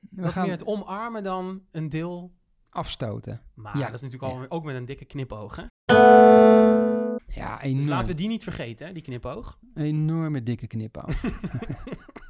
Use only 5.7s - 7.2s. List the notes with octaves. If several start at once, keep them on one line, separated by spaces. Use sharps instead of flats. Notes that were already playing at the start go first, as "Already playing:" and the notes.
A3 B3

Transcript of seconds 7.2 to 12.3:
Ja, Dus enorm, laten we die niet vergeten, hè, die knipoog. enorme dikke knipoog.